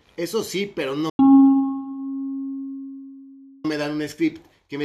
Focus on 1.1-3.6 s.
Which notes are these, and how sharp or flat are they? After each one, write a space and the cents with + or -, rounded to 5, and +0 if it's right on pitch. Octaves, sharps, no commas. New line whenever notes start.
C#4 -35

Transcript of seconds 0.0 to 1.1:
eso sí, pero no